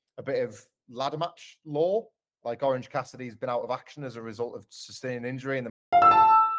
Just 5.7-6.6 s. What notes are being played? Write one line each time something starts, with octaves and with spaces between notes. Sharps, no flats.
F5
E6
A5